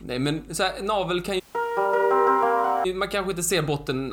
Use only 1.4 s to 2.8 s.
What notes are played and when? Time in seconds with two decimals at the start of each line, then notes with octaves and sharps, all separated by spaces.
1.55 A#4
1.77 G3
1.93 A#4
2.11 C4
2.27 C4
2.42 A#3
2.64 F#5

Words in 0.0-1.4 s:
Nej men så här, navel kan